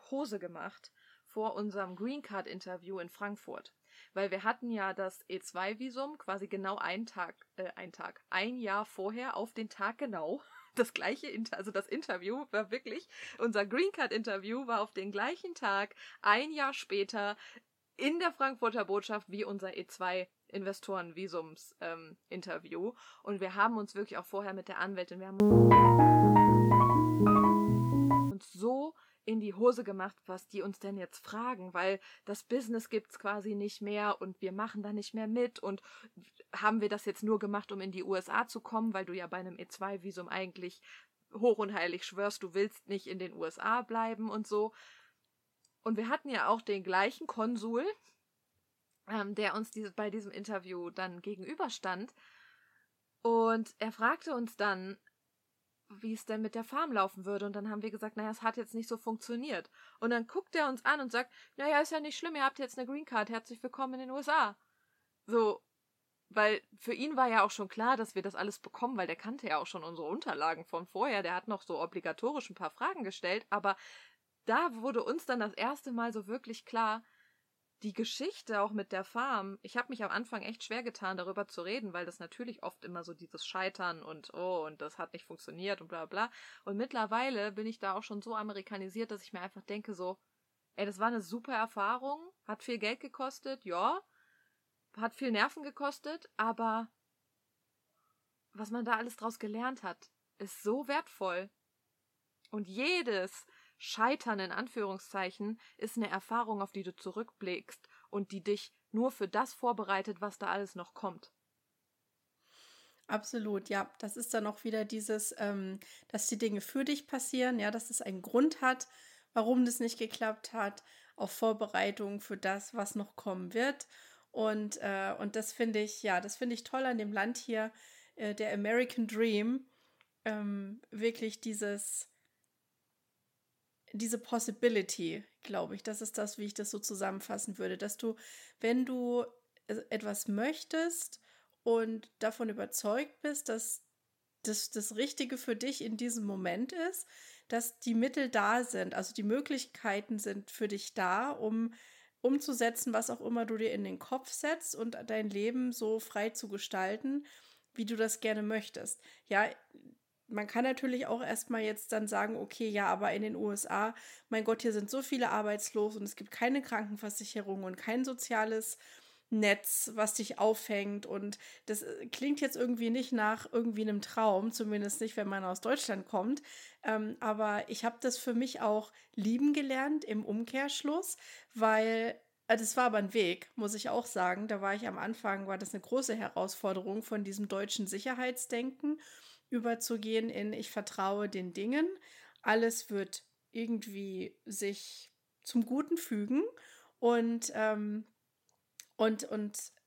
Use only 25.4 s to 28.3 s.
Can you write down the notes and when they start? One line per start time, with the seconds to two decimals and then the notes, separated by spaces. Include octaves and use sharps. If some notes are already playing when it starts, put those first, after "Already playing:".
Already playing: G#3
25.50 A#2
25.71 A#2 B5
25.85 A#5
25.98 D#4 G#5
26.23 G#3
26.36 A#5
26.47 A#2
26.71 A#2 B5
26.80 C#6
26.90 B5
26.95 D#4
27.20 G#3
27.26 D#6
27.35 C#6
27.44 E4 B5
27.68 B2
27.92 C#4
28.11 B5